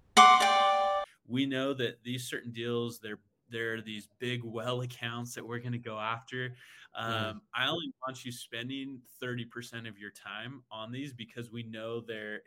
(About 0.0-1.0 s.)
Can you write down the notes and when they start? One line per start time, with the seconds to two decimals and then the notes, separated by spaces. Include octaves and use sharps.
0.17 F#5 C6 D6
0.40 D5 G5